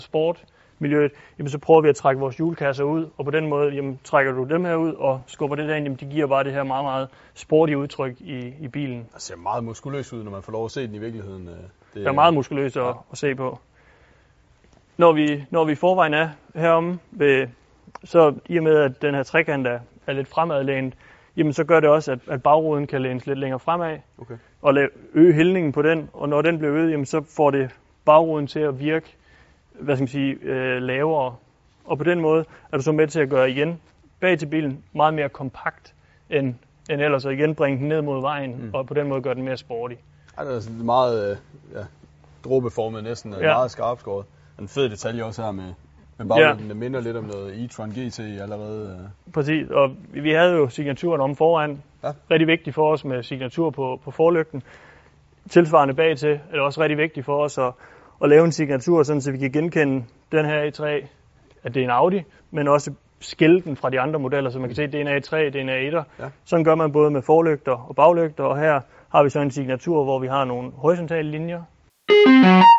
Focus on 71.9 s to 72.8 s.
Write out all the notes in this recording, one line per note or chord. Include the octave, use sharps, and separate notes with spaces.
G#4
C4
F#3
A#5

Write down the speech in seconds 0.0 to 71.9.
sportmiljøet, jamen så prøver vi at trække vores hjulkasser ud, og på den måde, jamen trækker du dem her ud og skubber det derind, jamen de giver bare det her meget, meget sportige udtryk i, i bilen. Det ser meget muskuløs ud, når man får lov at se den i virkeligheden. øh. Det Det er meget muskuløst at, at se på. Når vi, når vi i forvejen er heromme, ved, så i og med, at den her trekant er, er lidt fremadlænet, jamen så gør det også, at, at bagruden kan lænes lidt længere fremad, Okay. og lave, øge hældningen på den, og når den bliver øget, jamen så får det bagruden til at virke, hvad skal man sige, øh, lavere. Og på den måde er du så med til at gøre igen bag til bilen meget mere kompakt, end, end ellers, og igen bringe den ned mod vejen, mm. og på den måde gøre den mere sporty. Ej, det er sådan meget øh, ja, dråbeformet næsten, ja. Meget skarpt skåret. En fed detalje også her med, med baglygten. Ja. Det minder lidt om noget e-tron GT allerede. Øh. Præcis, og vi vi havde jo signaturen om foran. Ja. Rigtig vigtigt for os med signatur på, på forlygten. Tilsvarende bag til er det også rigtig vigtigt for os at, at lave en signatur, sådan så vi kan genkende den her A3, at det er en Audi, men også skille den fra de andre modeller, så man kan se, at det er en A3, det er en A1'er. Ja. Sådan gør man både med forlygter og baglygter, og her har vi så en signatur, hvor vi har nogle horisontale linjer,